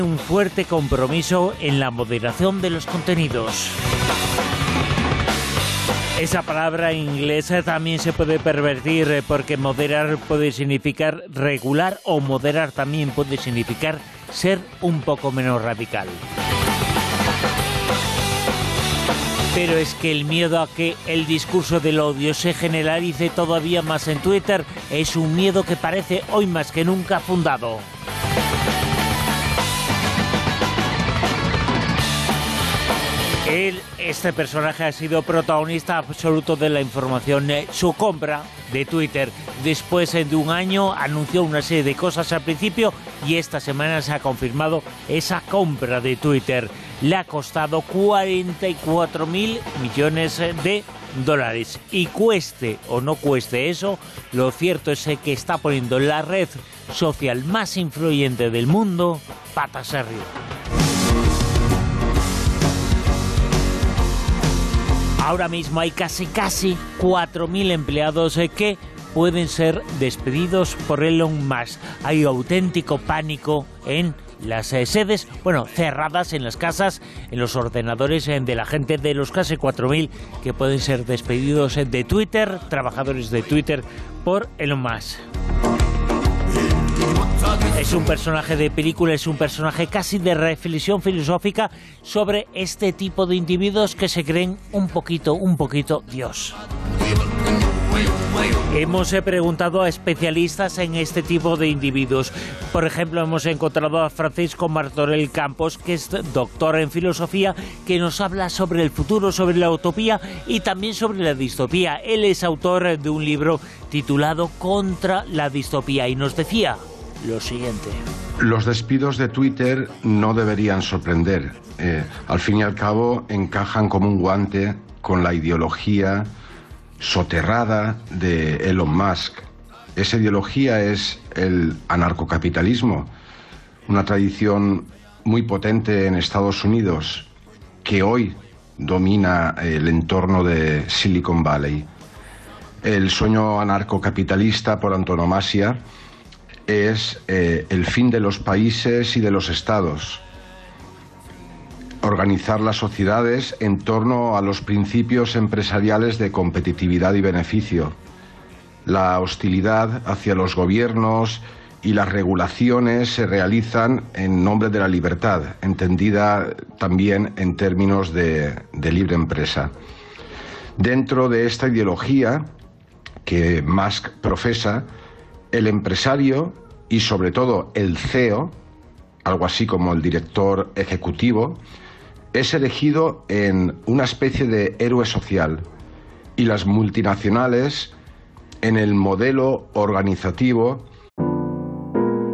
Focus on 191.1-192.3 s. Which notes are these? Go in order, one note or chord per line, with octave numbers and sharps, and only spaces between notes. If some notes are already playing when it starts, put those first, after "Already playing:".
F2 D3 F3 B3 D4
A#2 G#3 B3 F4 A#4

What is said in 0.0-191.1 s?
un fuerte compromiso en la moderación de los contenidos. Esa palabra inglesa también se puede pervertir eh, porque moderar puede significar regular o moderar también puede significar ser un poco menos radical. Pero es que el miedo a que el discurso del odio se generalice todavía más en Twitter es un miedo que parece hoy más que nunca fundado. Él, este personaje ha sido protagonista absoluto de la información. Eh, su compra de Twitter después de un año anunció una serie de cosas al principio y esta semana se ha confirmado esa compra de Twitter. Le ha costado 44 mil millones de dólares. Y cueste o no cueste eso, lo cierto es que está poniendo la red social más influyente del mundo patas arriba. Ahora mismo hay casi casi 4.000 empleados eh, que pueden ser despedidos por Elon Musk. Hay auténtico pánico en las eh, sedes, bueno, cerradas en las casas, en los ordenadores eh, de la gente de los casi 4.000 que pueden ser despedidos de Twitter, trabajadores de Twitter, por Elon Musk. Es un personaje de película, es un personaje casi de reflexión filosófica sobre este tipo de individuos que se creen un poquito, un poquito Dios. Hemos eh, preguntado a especialistas en este tipo de individuos. Por ejemplo, hemos encontrado a Francisco Martorell Campos, que es doctor en filosofía, que nos habla sobre el futuro, sobre la utopía y también sobre la distopía. Él es autor de un libro titulado Contra la distopía y nos decía lo siguiente. Los despidos de Twitter no deberían sorprender. Eh, al fin y al cabo encajan como un guante con la ideología soterrada de Elon Musk. Esa ideología es el anarcocapitalismo, una tradición muy potente en Estados Unidos que hoy domina el entorno de Silicon Valley. El sueño anarcocapitalista por antonomasia es eh, el fin de los países y de los estados. Organizar las sociedades en torno a los principios empresariales de competitividad y beneficio. La hostilidad hacia los gobiernos y las regulaciones se realizan en nombre de la libertad, entendida también en términos de, de libre empresa. Dentro de esta ideología que Musk profesa, el empresario y sobre todo el CEO, algo así como el director ejecutivo, es elegido en una especie de héroe social y las multinacionales en el modelo organizativo